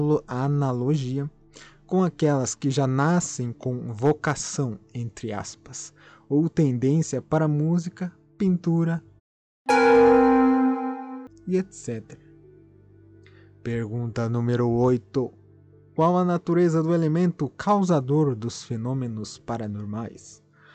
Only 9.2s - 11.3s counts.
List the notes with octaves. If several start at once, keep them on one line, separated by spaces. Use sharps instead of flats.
C4 A#4 B4 G#5